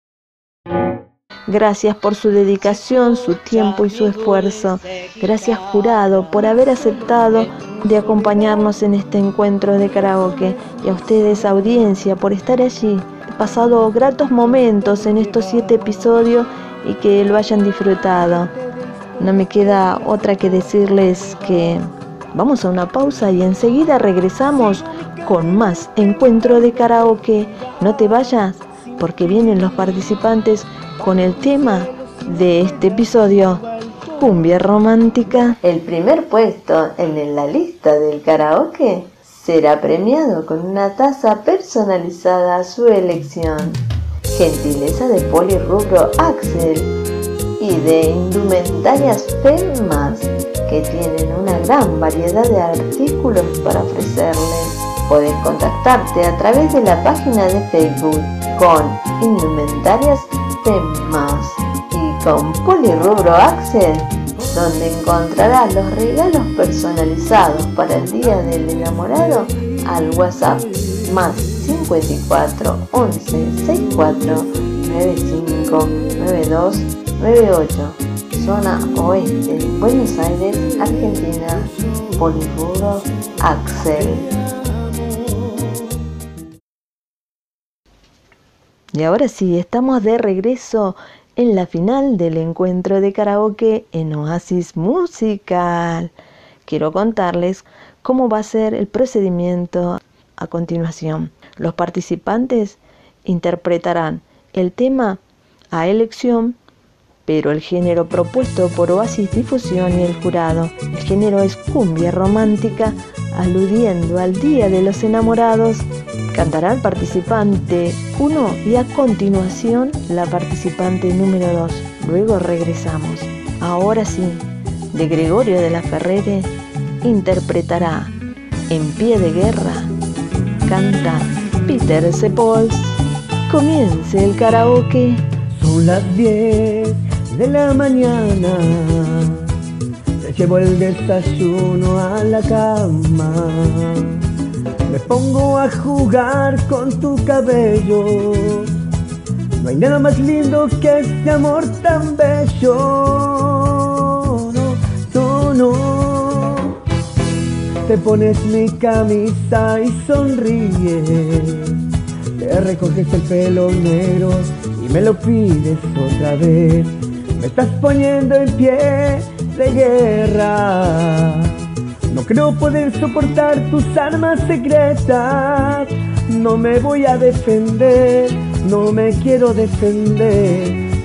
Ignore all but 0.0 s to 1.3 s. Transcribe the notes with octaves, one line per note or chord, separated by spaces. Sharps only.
F#2 B2 F3